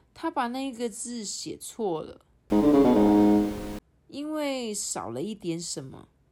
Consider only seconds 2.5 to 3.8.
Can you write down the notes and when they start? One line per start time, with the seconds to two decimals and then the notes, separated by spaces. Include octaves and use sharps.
2.51 G#2
2.62 D3
2.73 C#3
2.84 B2
2.95 G#2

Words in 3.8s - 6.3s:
因为少了一点什么。